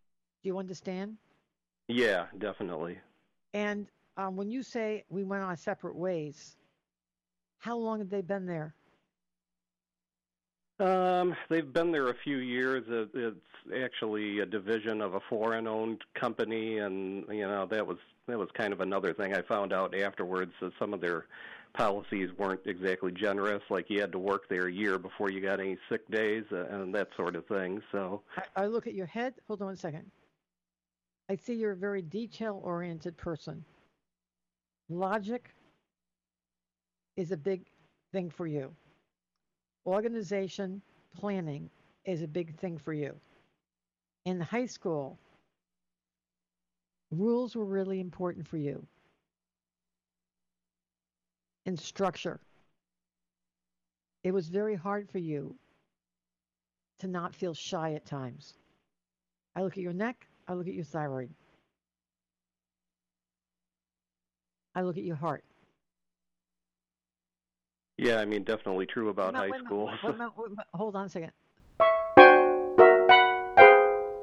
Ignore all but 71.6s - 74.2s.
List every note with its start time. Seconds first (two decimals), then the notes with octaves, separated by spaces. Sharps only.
71.80 E5 C#6
72.17 D4 F#4 C5 G5 G#5 C#6
72.78 F#4 A#4 E5
73.09 F#5 B5
73.57 G#4 B4 C5 F5 G5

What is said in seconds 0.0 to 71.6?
Do you understand? Yeah, definitely. And um, when you say we went our separate ways, how long have they been there? Um, they've been there a few years. It's actually a division of a foreign-owned company, and you know that was that was kind of another thing I found out afterwards. That some of their policies weren't exactly generous. Like you had to work there a year before you got any sick days uh, and that sort of thing. So I, I look at your head. Hold on a second. I see you're a very detail-oriented person. Logic is a big thing for you. Organization, planning is a big thing for you. In high school, rules were really important for you. And structure. It was very hard for you to not feel shy at times. I look at your neck, I look at your thyroid. I look at your heart. Yeah, I mean, definitely true about high school. Wait, wait, wait, hold on a second.